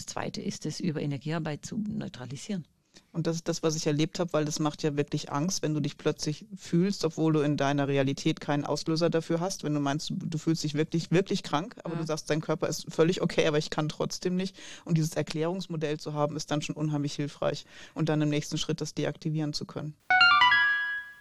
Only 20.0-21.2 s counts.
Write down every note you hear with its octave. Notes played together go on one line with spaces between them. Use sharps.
F#5
F6
D6
B5
G#6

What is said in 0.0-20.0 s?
zweite ist es, über Energiearbeit zu neutralisieren. Und das ist das, was ich erlebt habe, weil das macht ja wirklich Angst, wenn du dich plötzlich fühlst, obwohl du in deiner Realität keinen Auslöser dafür hast. Wenn du meinst, du fühlst dich wirklich, wirklich krank, aber ja. du sagst, dein Körper ist völlig okay, aber ich kann trotzdem nicht. Und dieses Erklärungsmodell zu haben, ist dann schon unheimlich hilfreich. Und dann im nächsten Schritt das deaktivieren zu können.